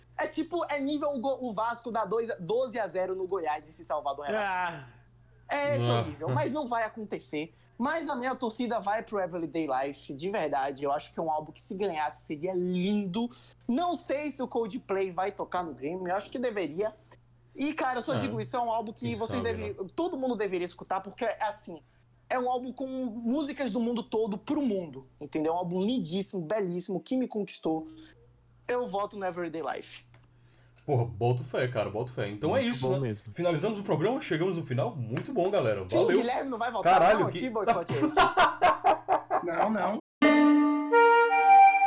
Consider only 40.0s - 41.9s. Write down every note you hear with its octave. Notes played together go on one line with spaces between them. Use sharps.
D4 D#5
A#4
G5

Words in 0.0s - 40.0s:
É tipo, é nível o, Vasco dar 2 12 a 0 no Goiás e se salvar do rebaixamento. Ah, É esse é Ah. o nível, mas não vai acontecer. Mas a minha torcida vai pro Everyday Life, de verdade. Eu acho que é um álbum que se ganhasse seria lindo. Não sei se o Coldplay vai tocar no Grammy, eu acho que deveria. E, cara, eu só É. digo isso, é um álbum que Quem vocês sabe, deveriam. Todo mundo deveria escutar, porque, assim, é um álbum com músicas do mundo todo pro mundo. Entendeu? É um álbum lindíssimo, belíssimo, que me conquistou. Eu voto no Everyday Life. Porra, boto fé, cara, boto fé. Então é Muito isso, bom né? mesmo. Finalizamos o programa, chegamos no final. Muito bom, galera. Sim, o Valeu. Guilherme não vai voltar, Caralho, não, que- aqui, boicote esse. Não, não.